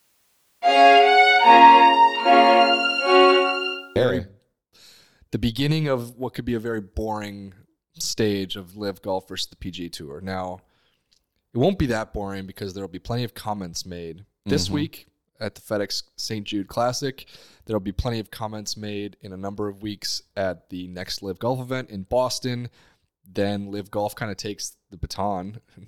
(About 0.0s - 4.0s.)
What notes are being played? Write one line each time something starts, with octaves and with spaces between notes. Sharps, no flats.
C#4 G#4 F5
F#5
A#3 C#4 F4 G#4 A#5
A#3 C#4 F4 G#4 F6
C#4 F#4